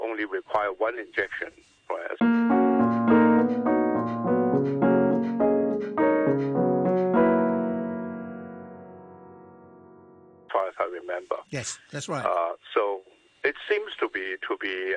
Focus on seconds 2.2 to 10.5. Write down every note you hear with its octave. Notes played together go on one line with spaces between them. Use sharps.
A#3
C#4 F#4
A#2
A#3 D#4 A#4
B3
D#4 F#4 C#5
A#2
F#3 B3
C#3
F#3 A#3 C#4 G#4
A#3
C#4 G#4 D#5
G#3
D#4 A#4 C#5
C#3
F#3 B3
F#3
A#3 E4 B4